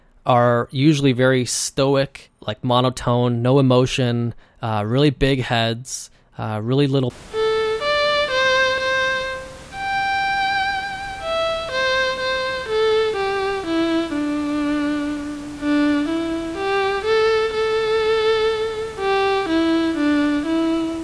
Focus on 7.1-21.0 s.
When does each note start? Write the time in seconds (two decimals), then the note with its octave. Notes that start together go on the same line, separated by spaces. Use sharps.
7.34 A4
7.83 D5
8.31 C5
8.80 C5
9.77 G5
11.23 E5
11.71 C5
12.20 C5
12.69 A4
13.17 G4
13.66 E4
14.14 D4
15.60 D4
16.09 E4
16.57 G4
17.06 A4
17.55 A4
19.00 G4
19.49 E4
19.97 D4
20.46 E4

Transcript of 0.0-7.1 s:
are usually very stoic, like monotone, no emotion, uh, really big heads, uh, really little